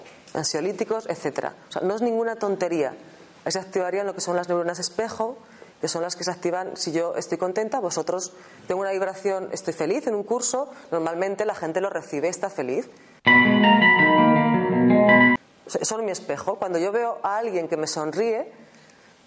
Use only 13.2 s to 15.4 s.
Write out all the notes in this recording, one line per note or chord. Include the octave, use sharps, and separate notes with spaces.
B2 B5
G#3
A#3 A#5
F#3 B5
D#3 B5
A#3
A#3
F#3
B2
G#3
B2 B5
B5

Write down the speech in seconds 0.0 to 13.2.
ansiolíticos, etcétera. O sea, no es ninguna tontería. Ahí se activarían lo que son las neuronas espejo, que son las que se activan si yo estoy contenta, vosotros tengo una vibración, estoy feliz en un curso, normalmente la gente lo recibe, está feliz.